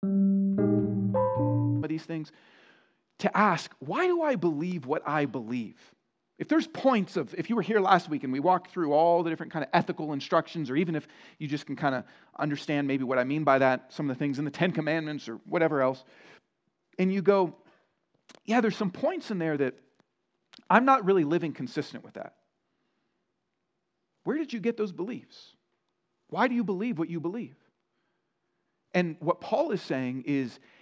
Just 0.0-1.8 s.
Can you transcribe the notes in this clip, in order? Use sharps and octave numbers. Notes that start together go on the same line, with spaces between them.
G3
A#2 G#3 D#4 G4
A2 G3
C5 A5 B5
A#2 D4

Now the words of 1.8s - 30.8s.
of these things, to ask, why do I believe what I believe? If there's points of, if you were here last week and we walked through all the different kind of ethical instructions, or even if you just can kind of understand maybe what I mean by that, some of the things in the Ten Commandments or whatever else, and you go, yeah, there's some points in there that I'm not really living consistent with that. Where did you get those beliefs? Why do you believe what you believe? And what Paul is saying is,